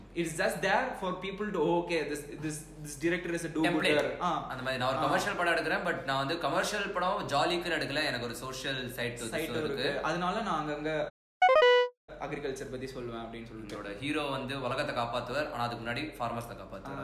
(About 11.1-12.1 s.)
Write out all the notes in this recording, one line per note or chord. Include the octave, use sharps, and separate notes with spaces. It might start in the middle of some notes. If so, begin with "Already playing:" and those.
F#5
C5
D#5
B4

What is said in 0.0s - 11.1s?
It's just there for people to oh, okay, this this this director is a do gooder. Ah. அந்த மாதிரி நான் ஒரு Ah. Commercial படம் எடுக்கிறேன் but நான் வந்து commercial படம் ஜாலிக்குன்னு எடுக்கல எனக்கு ஒரு சோஷியல் சைட் சைட் இருக்கு அதனால நான் அங்கங்க